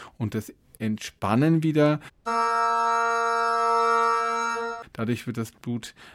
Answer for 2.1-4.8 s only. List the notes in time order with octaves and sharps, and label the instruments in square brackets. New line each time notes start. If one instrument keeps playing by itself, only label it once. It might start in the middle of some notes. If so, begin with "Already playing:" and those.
[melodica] A#3 A#4 E6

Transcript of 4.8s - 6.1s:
Dadurch wird das Blut